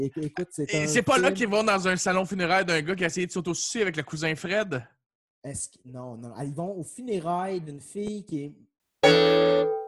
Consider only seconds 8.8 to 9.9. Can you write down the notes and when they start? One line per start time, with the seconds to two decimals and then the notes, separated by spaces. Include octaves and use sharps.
9.03 E2 D4 A4 B4 C#5 G5